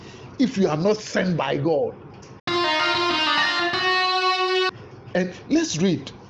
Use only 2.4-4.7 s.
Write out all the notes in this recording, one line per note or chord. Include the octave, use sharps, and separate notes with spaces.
F4
D#4
F4
F4
D#4
D4
F#4
F4
F#4